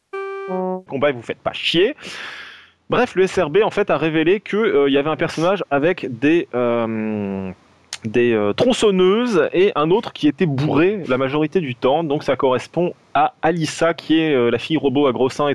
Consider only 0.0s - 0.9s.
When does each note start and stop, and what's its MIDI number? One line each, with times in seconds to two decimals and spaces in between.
0.13 0.58 67
0.49 0.75 54